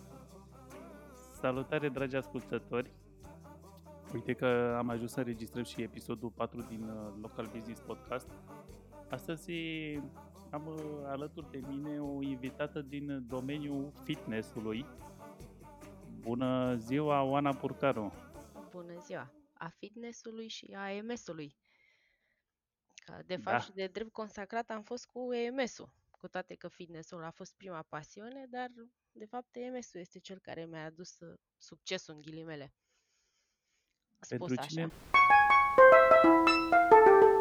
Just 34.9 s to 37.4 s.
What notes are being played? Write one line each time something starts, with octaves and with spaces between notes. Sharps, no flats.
C#6
G#5
C#6
C5
E5
E5
E4
E6
F5
A4
G4
A4